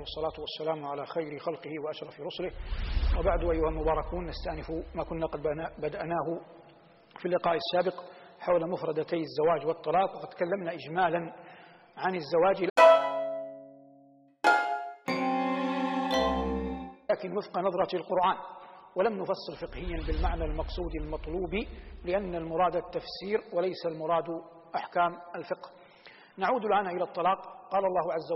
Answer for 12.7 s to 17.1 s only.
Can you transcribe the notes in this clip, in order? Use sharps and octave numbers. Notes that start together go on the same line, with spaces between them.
C#3 G#3 E5 B5
G#4 F5
F#3 C4 C#4 G5 A5 C#7
C2 C5 E5 C6